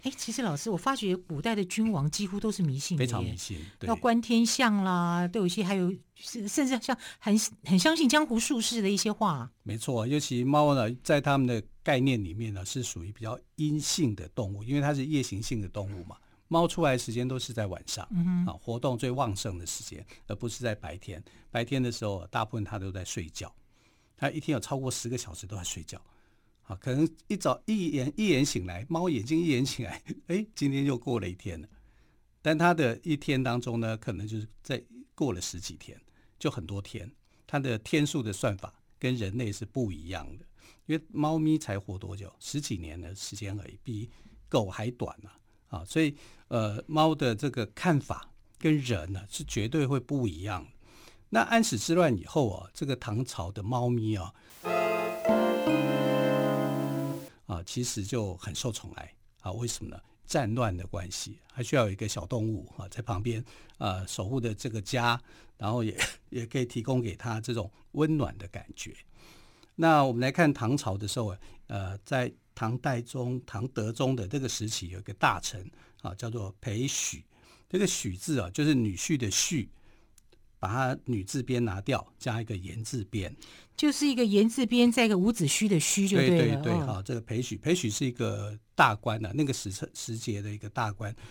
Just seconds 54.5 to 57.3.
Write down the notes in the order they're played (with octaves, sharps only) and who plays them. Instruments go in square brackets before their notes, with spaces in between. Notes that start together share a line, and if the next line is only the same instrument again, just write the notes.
[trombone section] A2 F3 [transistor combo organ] G#4 A4 D#6 [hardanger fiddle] E5 F5
[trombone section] G3 A#3 F4 [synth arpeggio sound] A3 E5 [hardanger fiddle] D4 C5 [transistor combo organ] A#4
[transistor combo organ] C#3 E4 [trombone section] G#3 C4 [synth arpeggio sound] D#4 D#7